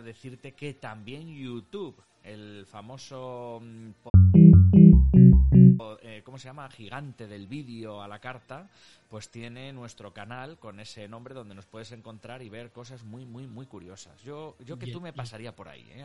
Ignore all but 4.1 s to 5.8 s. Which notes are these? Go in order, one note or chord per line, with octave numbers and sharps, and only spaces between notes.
F#2
E3 G3
F#2
E3 G3
C2
C3 F#3
C2
C3 F#3